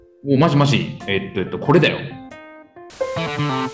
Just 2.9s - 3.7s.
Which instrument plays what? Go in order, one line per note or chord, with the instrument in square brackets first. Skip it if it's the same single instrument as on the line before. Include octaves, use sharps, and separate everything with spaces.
[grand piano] C5
[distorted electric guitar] E3 [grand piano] A4
[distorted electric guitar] D3
D3
[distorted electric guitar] C3 [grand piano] A4